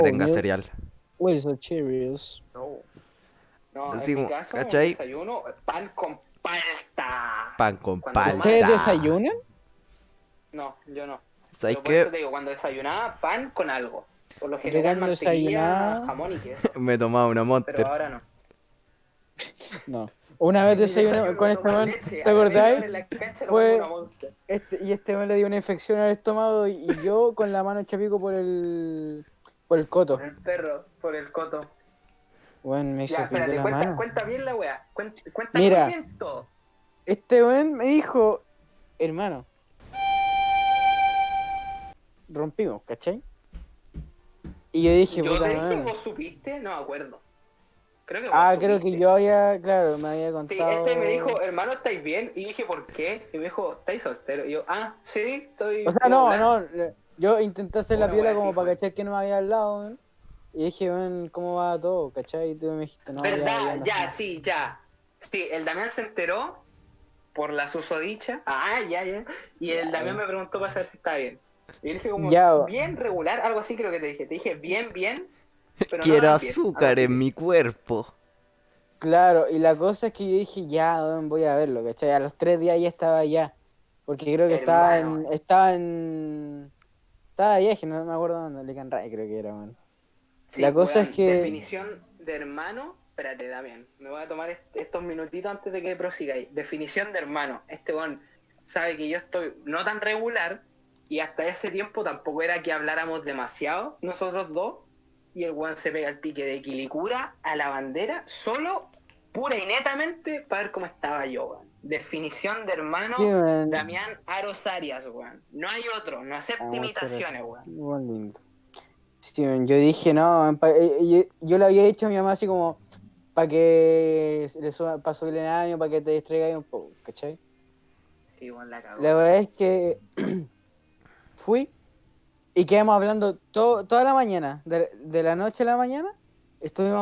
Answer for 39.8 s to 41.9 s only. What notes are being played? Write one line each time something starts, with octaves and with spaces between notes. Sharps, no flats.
G5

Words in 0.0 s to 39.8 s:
tenga yo- cereal. Wilson Cheerios. No. No, Así en mi como, caso, ¿cachai? un desayuno, pan con palta. Pan con Cuando palta. ¿Ustedes desayunan? No, yo no. ¿Sabes Pero por eso qué? te digo, cuando desayunaba, pan con algo. Por lo Yo general, cuando mantequilla, desayunaba- jamón y queso. Me he tomado una Pero monster. ahora no. No. Una vez desayuné con este man, ¿te acordáis? Fue-. Este, y este man le dio una infección al estómago y, y yo con la mano hecha pico por el por el coto. Por el perro, por el coto. Bueno, me hizo Ya, espérate, la cuenta, mano. cuenta bien la wea. Cuenta, cuenta Mira. bien todo. Este weón me dijo, hermano,